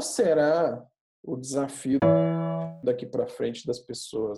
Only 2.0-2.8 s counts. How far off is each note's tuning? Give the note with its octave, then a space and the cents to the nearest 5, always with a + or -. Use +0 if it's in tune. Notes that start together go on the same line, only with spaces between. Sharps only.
E3 +0 C#5 +40